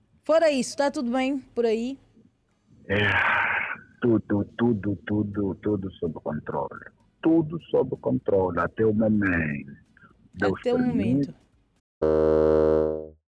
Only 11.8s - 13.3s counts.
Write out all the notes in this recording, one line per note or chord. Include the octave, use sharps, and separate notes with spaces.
D#2